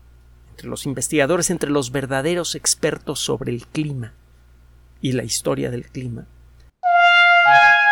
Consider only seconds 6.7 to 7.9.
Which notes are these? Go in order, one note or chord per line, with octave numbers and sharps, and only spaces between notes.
F5
G#5